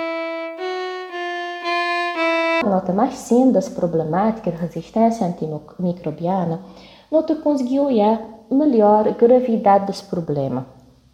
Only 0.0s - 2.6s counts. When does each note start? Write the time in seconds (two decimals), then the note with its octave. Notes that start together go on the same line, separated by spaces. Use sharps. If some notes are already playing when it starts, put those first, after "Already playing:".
Already playing: E4
0.59 F#4
1.11 F4
1.64 F4
2.17 E4